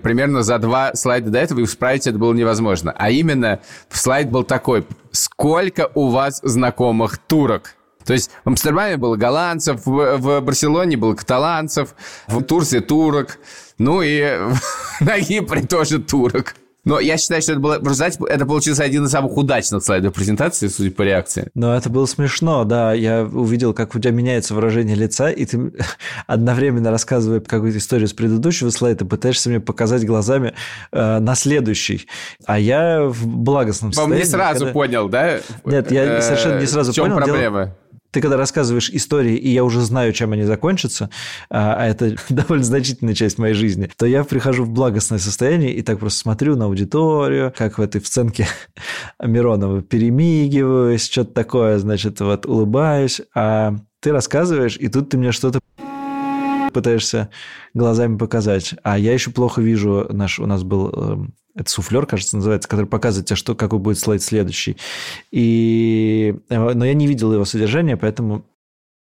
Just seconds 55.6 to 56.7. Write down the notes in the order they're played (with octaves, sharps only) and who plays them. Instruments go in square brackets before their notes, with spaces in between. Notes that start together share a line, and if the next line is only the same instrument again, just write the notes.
[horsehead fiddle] C#4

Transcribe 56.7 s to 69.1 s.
пытаешься глазами показать. А я еще плохо вижу, наш, у нас был эм, это суфлер, кажется, называется, который показывает тебе, что, какой будет слайд следующий. И, э, но я не видел его содержания, поэтому